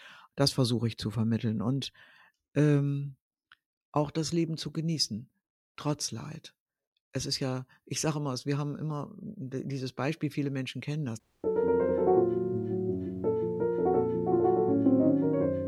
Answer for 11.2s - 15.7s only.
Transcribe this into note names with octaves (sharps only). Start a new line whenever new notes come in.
F#3 A4
A#4
F2
A#4
F#3 C5
A#4
F#3 A4
F#4
A#2 F4
F#3
A2
F#3
F#2
F#2
A#2 A4
F3
F3 A#4
F2 A4
F#4
A#2 A4
F3
F#4
A#2 F4
A4
F#4
F#3
A4
A2 C#4
F#3 C4
D#4
D#3 C#4
D#3 A#4
C#5
F#2 C5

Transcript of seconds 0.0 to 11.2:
Das versuche ich zu vermitteln und ähm, auch das Leben zu genießen, trotz Leid. Es ist ja, ich sage immer, wir haben immer dieses Beispiel, viele Menschen kennen das,